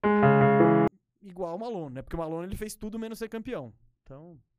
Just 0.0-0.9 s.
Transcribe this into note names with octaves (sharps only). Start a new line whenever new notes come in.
G#3
C#3
C#3
E3